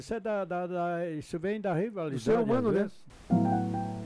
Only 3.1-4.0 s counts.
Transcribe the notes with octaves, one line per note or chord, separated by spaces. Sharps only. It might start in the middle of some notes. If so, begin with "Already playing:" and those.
A2 F#3 B3 F5
G5
F#5
G5